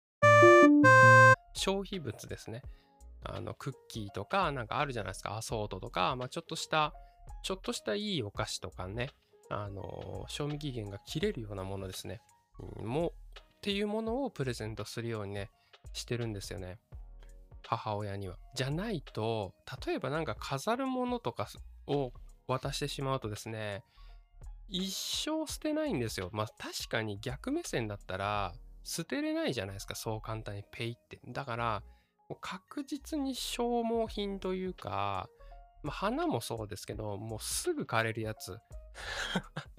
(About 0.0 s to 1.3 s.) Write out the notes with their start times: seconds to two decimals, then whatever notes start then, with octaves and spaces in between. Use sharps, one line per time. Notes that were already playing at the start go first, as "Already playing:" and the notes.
0.23 A2 D5
0.42 F4
0.63 D4
0.83 A#2 C5
1.03 A#2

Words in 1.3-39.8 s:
消費物ですね。あの、クッキーとか、なんかあるじゃないですか。アソートとか、まあ、ちょっとした、ちょっとしたいいお菓子とかね、あの、賞味期限が切れるようなものですね。うん、もっていうものをプレゼントするようにね、してるんですよね。母親には。じゃないと、例えばなんか飾るものとかを渡してしまうとですね、一生捨てないんですよ。まあ確かに逆目線だったら捨てれないじゃないですか、そう簡単にペイって。だから、確実に消耗品というか、まあ、花もそうですけど、もうすぐ枯れるやつ。